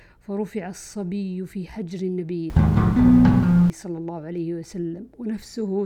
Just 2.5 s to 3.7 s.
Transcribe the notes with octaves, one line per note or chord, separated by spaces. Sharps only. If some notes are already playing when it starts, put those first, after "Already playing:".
D#2 G#2
B1 G#2 D3 F3
A#1 B3
G2 B2 F#3 G3
F3